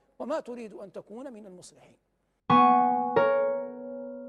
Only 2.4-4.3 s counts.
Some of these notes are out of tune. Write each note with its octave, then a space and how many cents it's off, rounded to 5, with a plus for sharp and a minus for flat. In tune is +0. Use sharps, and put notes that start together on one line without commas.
B3 +0 G#5 +0 C#6 +0
A#4 +0 C#5 +0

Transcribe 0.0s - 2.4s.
وما تريد أن تكون من المصلحين.